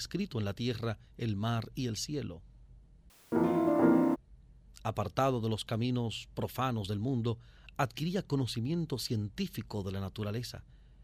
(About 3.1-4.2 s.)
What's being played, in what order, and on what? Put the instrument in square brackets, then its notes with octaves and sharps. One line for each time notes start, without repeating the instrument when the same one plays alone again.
[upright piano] F2 E3 A#3 [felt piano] E4
[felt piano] F4
E4
D4
[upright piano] F2 E3 A#3 [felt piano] C4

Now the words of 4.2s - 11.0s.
Apartado de los caminos profanos del mundo, adquiría conocimiento científico de la naturaleza.